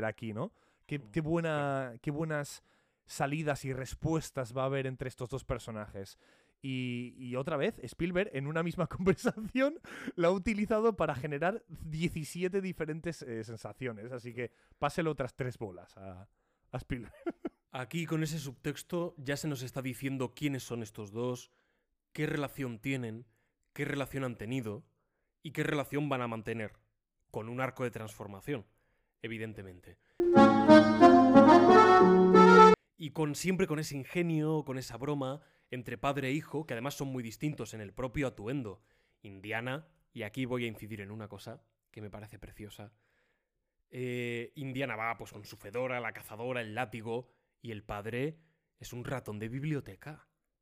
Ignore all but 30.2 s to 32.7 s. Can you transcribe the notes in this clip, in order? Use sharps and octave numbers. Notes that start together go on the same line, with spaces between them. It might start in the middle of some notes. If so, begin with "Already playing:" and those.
Already playing: F4
A2 C#4
A2 D#4
C4 F4
A2 C#4
D#4
F4
A3 F#4
A4
F#4
F#3
F#3 A4
A#4
A4